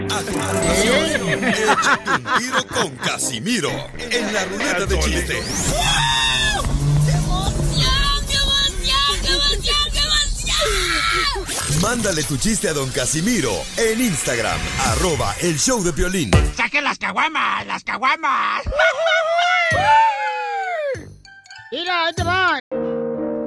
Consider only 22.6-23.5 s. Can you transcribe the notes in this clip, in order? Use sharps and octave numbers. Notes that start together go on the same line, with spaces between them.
D#3 A#3 D#4 C5
D#3 A#3 D#4 D5